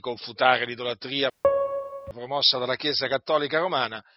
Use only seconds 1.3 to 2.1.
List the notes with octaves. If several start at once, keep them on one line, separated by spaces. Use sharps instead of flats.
C#5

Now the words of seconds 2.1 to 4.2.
promossa dalla Chiesa Cattolica Romana,